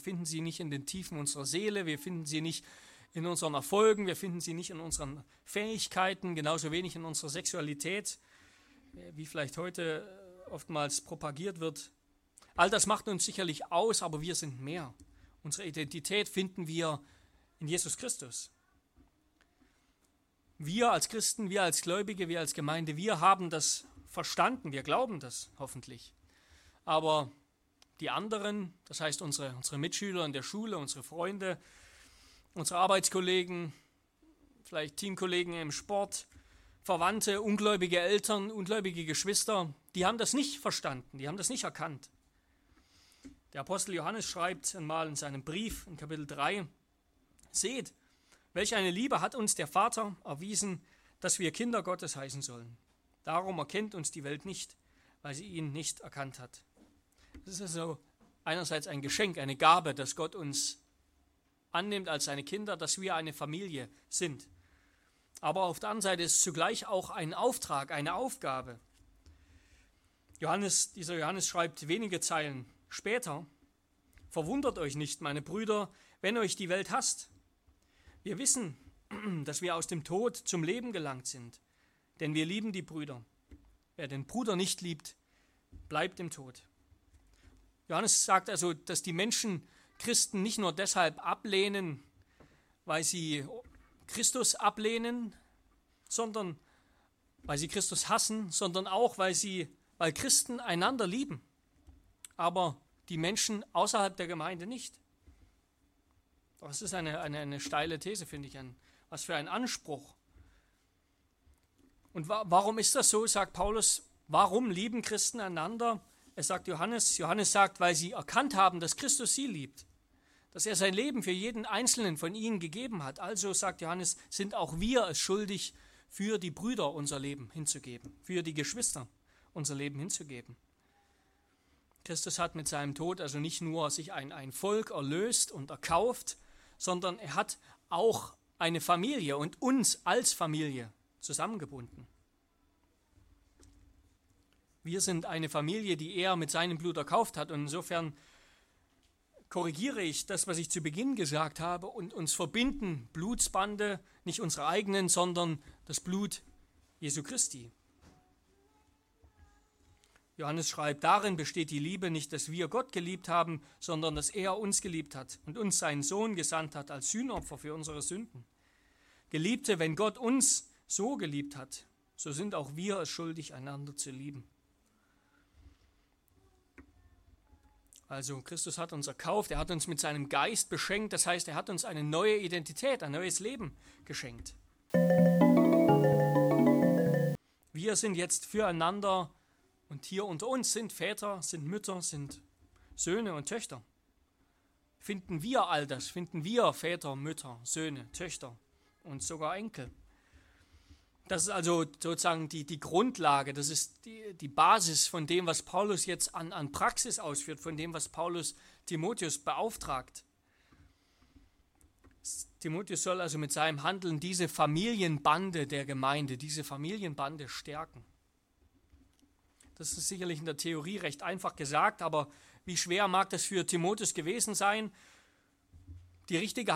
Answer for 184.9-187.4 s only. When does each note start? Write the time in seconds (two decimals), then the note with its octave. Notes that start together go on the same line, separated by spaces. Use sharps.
184.94 F3 C5
185.10 C5
185.18 F3
185.26 C5
185.41 B3 D4 D5
185.57 E4 E5
185.65 D4
185.73 E4 E5
185.88 D3 G#4 G#5
186.04 C5
186.12 D3
186.20 C5
186.35 D4 C5
186.51 E4 E5
186.59 B3
186.66 D4 D5
186.82 F3 C5
186.98 B4
187.06 D3
187.14 C5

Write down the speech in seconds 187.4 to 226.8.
Wir sind jetzt füreinander und hier unter uns sind Väter, sind Mütter, sind Söhne und Töchter. Finden wir all das, finden wir Väter, Mütter, Söhne, Töchter und sogar Enkel. Das ist also sozusagen die, die Grundlage, das ist die, die Basis von dem, was Paulus jetzt an, an Praxis ausführt, von dem, was Paulus Timotheus beauftragt. Timotheus soll also mit seinem Handeln diese Familienbande der Gemeinde, diese Familienbande stärken. Das ist sicherlich in der Theorie recht einfach gesagt, aber wie schwer mag das für Timotheus gewesen sein, die richtige